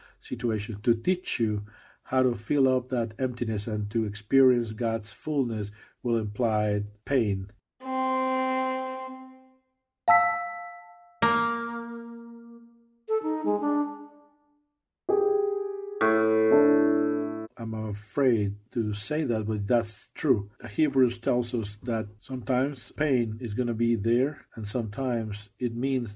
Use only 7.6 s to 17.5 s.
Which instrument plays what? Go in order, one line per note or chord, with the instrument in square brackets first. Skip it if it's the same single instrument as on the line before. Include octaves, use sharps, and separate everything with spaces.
[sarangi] C4
[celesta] F5 A5 E6 B6
[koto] A#3
[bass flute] A4
D#4
G#3
D4
[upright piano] G4 G#4
[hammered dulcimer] A2
[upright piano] D4 E4 A4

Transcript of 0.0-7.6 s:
situations to teach you how to fill up that emptiness and to experience God's fullness will imply pain.